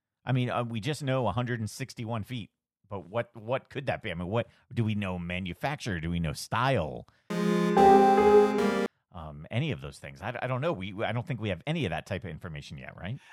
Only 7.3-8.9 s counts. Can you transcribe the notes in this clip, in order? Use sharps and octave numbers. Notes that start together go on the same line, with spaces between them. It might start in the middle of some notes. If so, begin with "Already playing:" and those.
Already playing: F3 G#3
G#3 C4 G4
G#4
G3 A#3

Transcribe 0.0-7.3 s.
I mean, uh, we just know 161 feet, but what what could that be? I mean, what do we know? Manufacturer? Do we know style?